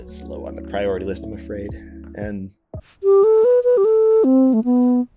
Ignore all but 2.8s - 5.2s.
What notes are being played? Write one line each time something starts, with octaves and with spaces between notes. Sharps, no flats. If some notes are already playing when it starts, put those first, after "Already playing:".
G4
A4
B4
B4
G4
A4
C4
A3
B3